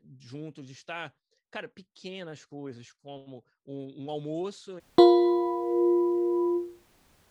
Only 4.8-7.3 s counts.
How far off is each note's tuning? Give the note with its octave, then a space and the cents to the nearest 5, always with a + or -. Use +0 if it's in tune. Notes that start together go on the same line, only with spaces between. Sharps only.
F4 +0 A#4 +30 B5 +5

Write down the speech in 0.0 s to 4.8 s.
junto, de estar cara, pequenas coisas, como um, um almoço